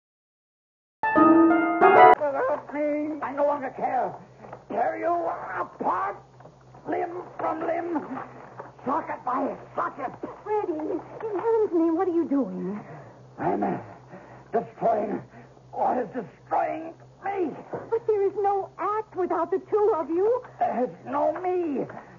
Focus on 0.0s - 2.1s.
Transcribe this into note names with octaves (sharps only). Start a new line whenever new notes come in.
A5
D#4 E4 D#5
F5
F#4 G4 F5 G#5 A#5 D#6
A4 D5 E5 F#5 B5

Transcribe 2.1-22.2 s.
without me. I no longer care. Tear you apart, limb from limb, socket by socket. Freddie, in heaven's name, what are you doing? I'm uh, destroying what is destroying me. But there is no act without the two of you. There's no me.